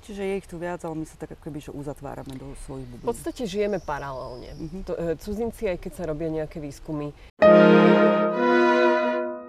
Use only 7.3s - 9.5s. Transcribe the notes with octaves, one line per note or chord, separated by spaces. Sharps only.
F3 G#3 D#4 A#4 D#5
B3 F4 B4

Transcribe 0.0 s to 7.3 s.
Čiže je ich tu viac, ale my sa tak akoby, že uzatvárame do svojich bublín. V podstate žijeme paralelne. Uh-huh. To, e, cudzinci, aj keď sa robia nejaké výskumy,